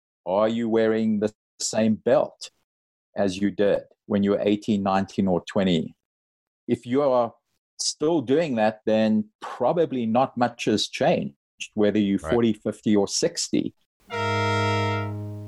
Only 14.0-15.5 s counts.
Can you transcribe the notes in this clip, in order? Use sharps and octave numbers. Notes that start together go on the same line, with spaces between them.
G#2 A#4 E5 F5